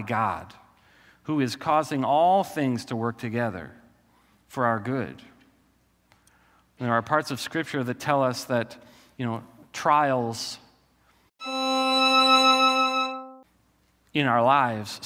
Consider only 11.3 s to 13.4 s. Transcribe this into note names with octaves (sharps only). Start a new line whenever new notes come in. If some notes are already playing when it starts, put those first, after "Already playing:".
C4 E6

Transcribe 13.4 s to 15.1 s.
in our lives